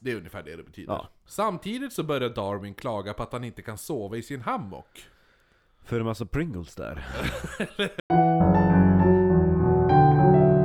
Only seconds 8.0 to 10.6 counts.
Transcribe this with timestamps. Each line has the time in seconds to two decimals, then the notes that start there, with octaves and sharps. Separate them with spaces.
8.10 E3 F#5
8.40 F#1
8.55 A5
8.70 F#2
8.99 F#3 A5
9.30 E2
9.60 B2
9.89 D3 G5
10.11 G5
10.19 F#3
10.34 E5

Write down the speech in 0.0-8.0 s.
Det är ungefär det det betyder. Ja. Samtidigt så börjar Darwin klaga på att han inte kan sova i sin hammock. För en massa Pringles där.